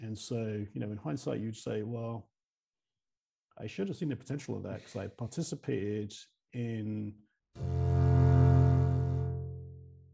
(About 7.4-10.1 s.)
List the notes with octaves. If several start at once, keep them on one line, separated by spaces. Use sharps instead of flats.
F2 C3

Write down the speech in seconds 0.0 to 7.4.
And so, you know, in hindsight, you'd say, well, I should have seen the potential of that because I participated in